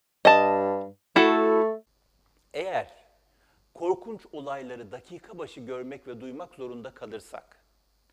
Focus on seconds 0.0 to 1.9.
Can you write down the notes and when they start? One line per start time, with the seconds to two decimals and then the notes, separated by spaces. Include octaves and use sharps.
0.25 G2 D#5 A5
1.16 A3 E4 F#4 A4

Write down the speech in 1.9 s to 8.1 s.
eğer korkunç olayları dakika başı görmek ve duymak zorunda kalırsak